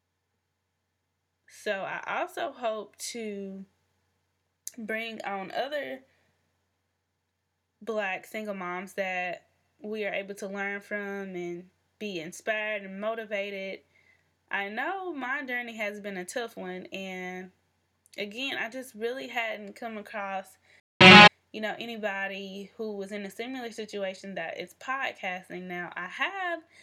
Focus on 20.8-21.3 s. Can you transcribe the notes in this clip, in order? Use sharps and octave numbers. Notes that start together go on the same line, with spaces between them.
F#3
G#3